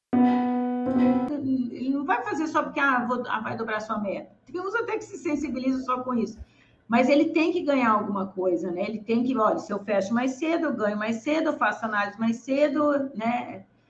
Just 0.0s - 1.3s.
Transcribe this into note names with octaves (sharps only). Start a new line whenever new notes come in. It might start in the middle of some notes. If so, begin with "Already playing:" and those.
B3
C4
B3
C4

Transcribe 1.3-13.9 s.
Ele não vai fazer só porque ah, vou, ah, vai dobrar sua meta. Tem uns até que se sensibilizam só com isso. Mas ele tem que ganhar alguma coisa, né? Ele tem que, olha, se eu fecho mais cedo, eu ganho mais cedo, eu faço análise mais cedo, né?